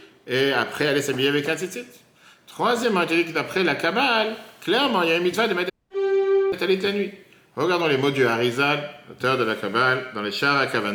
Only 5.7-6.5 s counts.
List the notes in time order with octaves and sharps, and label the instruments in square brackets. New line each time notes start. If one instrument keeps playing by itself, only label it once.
[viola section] G4